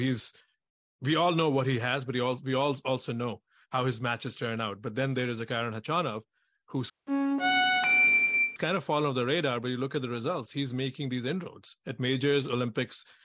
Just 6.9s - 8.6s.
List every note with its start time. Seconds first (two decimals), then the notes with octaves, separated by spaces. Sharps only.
7.09 C#4
7.41 F#5
7.86 D7